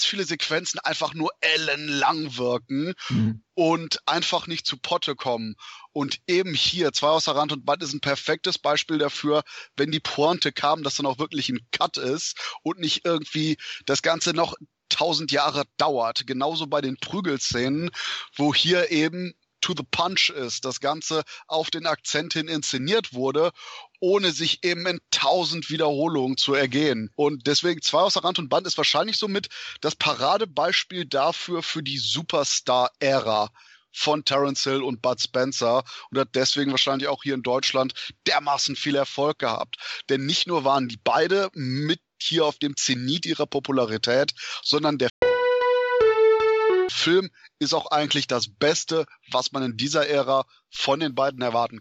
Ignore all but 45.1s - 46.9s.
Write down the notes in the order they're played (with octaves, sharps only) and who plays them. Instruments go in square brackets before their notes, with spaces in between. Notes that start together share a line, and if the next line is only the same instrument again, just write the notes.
[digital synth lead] B4
B4
A4
A4
F#4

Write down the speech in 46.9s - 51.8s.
Film ist auch eigentlich das Beste, was man in dieser Ära von den beiden erwarten